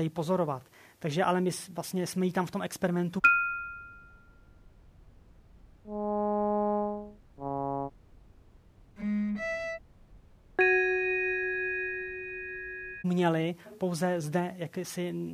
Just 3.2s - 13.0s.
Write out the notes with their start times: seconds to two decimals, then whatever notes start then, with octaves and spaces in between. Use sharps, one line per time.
3.24 F6 D#7
5.87 G#3
7.40 C#3
8.98 G#3
9.39 E5
10.59 F#4 G#6 A#6 D#7